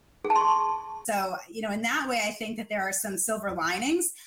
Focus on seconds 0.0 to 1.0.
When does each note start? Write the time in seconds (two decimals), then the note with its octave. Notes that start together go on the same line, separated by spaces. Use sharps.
0.25 G#4
0.30 A5
0.36 C6
0.41 C#6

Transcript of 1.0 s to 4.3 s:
So, you know, in that way, I think that there are some silver linings.